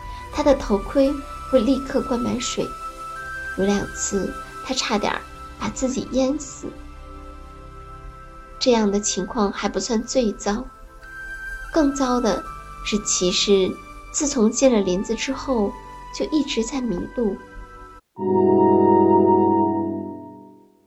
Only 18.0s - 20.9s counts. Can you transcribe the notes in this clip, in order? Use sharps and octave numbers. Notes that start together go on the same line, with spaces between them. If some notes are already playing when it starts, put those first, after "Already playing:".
G2 B2 G#3 E4 F#4 A#5